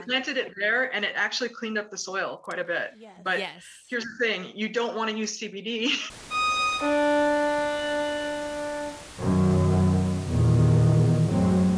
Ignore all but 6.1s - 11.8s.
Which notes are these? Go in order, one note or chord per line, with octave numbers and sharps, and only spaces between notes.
D#6
D4
B1 F#2 D#3
E2 A#2 D#3
A1 F#2 F#3 G#3 C4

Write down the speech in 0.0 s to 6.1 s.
they planted it there, and it actually cleaned up the soil quite a bit. Yes. But yes. here's the thing: you don't want to use CBD